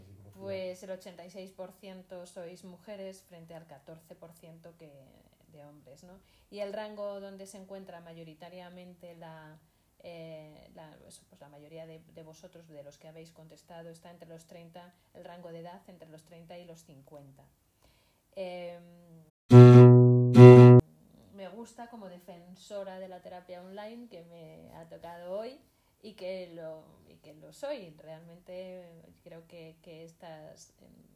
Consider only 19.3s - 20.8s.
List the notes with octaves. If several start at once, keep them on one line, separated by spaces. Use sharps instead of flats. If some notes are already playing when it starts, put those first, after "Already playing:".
B2
B2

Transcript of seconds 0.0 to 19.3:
la psicología. pues el 86% sois mujeres frente al 14% que de hombres, ¿no? Y el rango donde se encuentra mayoritariamente la, eh, la, pues la mayoría de, de vosotros, de los que habéis contestado, está entre los 30, el rango de edad entre los 30 y los 50. Eh,